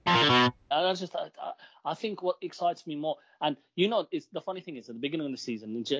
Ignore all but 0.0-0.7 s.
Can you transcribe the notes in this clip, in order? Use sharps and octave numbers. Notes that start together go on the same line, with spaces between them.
F2
A#2
D3
B2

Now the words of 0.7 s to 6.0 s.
I just, I, I think what excites me more, and you know, it's the funny thing is at the beginning of the season,